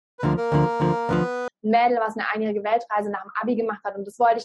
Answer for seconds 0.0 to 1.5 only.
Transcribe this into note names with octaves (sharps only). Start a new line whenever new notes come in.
B4
D2 D3 F3 A#3 A#4
A#3 A#4
D2 D3 F3
D2 D3 F3
D2 D3 F3 B3 B4